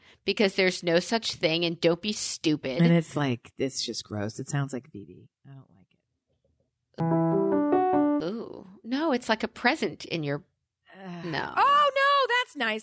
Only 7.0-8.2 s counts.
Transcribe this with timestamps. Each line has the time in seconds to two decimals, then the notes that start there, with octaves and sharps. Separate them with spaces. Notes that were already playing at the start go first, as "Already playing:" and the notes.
Already playing: E3
7.11 E4
7.32 G3
7.52 D4
7.72 F#4
7.93 D4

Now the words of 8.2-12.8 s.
Ooh, no, it's like a present in your No. Oh, no, that's nice.